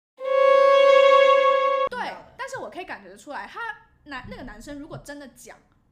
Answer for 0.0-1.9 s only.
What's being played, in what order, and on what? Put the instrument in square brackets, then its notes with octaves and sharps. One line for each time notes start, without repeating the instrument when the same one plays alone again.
[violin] C5 C#5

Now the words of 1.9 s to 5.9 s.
对，但是我可以感觉得出来，他男那个男生如果真的讲，